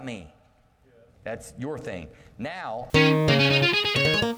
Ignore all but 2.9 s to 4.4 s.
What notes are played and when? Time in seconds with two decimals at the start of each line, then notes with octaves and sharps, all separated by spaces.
2.94 D#3 C#4
3.28 C#3 A#3
3.40 C#4
3.52 D#4
3.63 F4
3.74 G#4
3.85 G#4
3.96 C#3 C#5
4.05 D#3
4.14 G#3
4.22 A#3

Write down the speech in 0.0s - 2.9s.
me. That's your thing. Now,